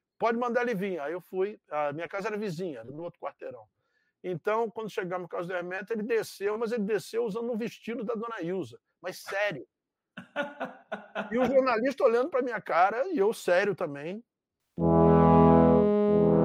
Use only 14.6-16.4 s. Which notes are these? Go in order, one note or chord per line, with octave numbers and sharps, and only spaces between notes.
E2 E3 G#3
E2 C3 E3